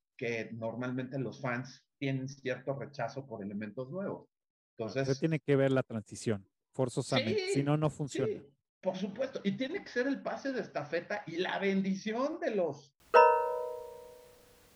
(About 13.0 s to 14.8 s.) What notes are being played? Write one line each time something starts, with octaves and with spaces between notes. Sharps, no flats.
A#4 B4 C#5 D#5 A#5 B5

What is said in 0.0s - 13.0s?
que normalmente los fans tienen cierto rechazo por elementos nuevos. Entonces, Se tiene que ver la transición, forzosamente, si no, no funciona. Por supuesto, y tiene que ser el pase de estafeta y la bendición de los,